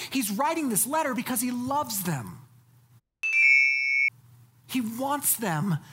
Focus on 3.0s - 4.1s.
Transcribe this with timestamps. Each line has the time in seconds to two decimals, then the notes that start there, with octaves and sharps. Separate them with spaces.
3.23 E7
3.33 D7
3.42 C#7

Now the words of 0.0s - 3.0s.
He's writing this letter because he loves them.